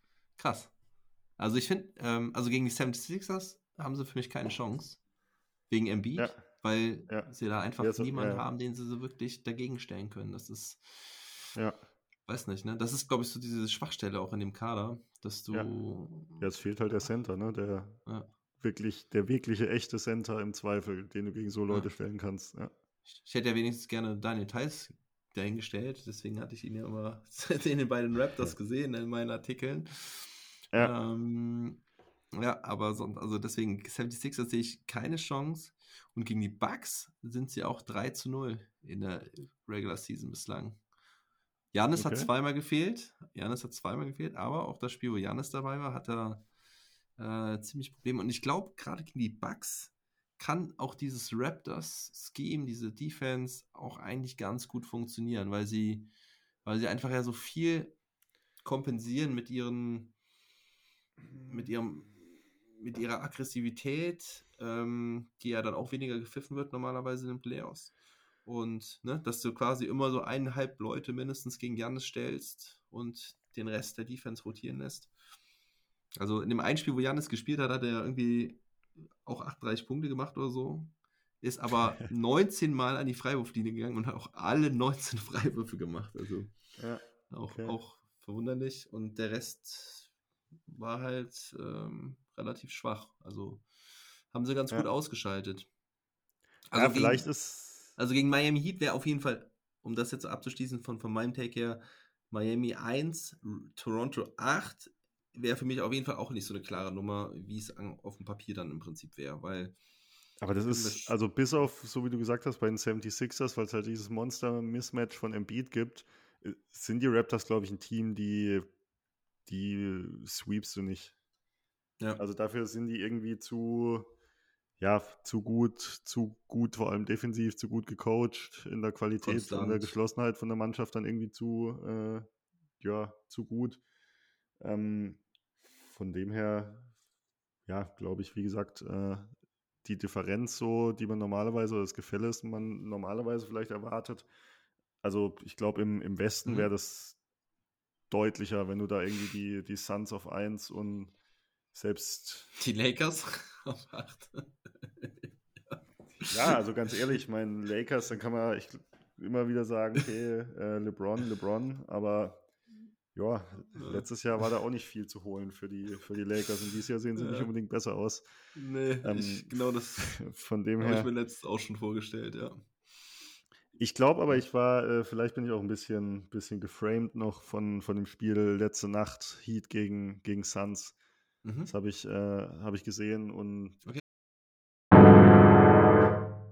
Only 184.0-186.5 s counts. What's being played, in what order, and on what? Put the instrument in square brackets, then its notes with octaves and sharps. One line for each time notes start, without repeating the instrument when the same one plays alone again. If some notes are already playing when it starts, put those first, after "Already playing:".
[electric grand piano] F2 G#2 B2 D3 F3 G3